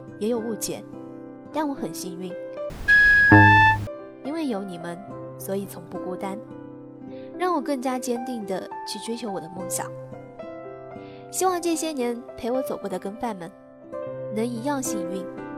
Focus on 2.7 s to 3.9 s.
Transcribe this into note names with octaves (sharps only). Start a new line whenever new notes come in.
G#6
G#2 A5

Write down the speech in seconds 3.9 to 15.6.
因为有你们，所以从不孤单，让我更加坚定的去追求我的梦想。希望这些年陪我走过的跟饭们。”能一样幸运，